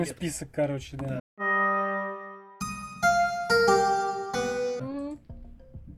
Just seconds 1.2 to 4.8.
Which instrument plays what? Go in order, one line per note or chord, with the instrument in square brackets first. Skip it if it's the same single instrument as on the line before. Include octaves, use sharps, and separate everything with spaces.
[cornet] G3 [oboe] D#5
[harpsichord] D#6
F5
A#4
G4
B3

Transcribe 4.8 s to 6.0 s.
М,